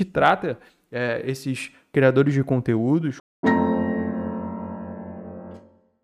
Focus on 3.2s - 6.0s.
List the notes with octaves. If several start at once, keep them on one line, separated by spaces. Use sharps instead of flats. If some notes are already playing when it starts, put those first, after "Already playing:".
F#1 F2 A3 C4 A#5 A#6